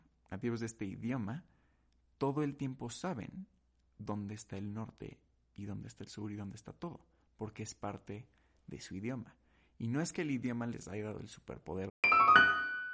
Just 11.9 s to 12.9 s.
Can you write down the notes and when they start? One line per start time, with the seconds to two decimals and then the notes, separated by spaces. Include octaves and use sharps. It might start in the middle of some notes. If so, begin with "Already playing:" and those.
12.04 D7
12.12 E6
12.20 C#6
12.28 D#6
12.36 F#6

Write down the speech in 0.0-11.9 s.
nativos de este idioma, todo el tiempo saben dónde está el norte y dónde está el sur y dónde está todo, porque es parte de su idioma. Y no es que el idioma les haya dado el superpoder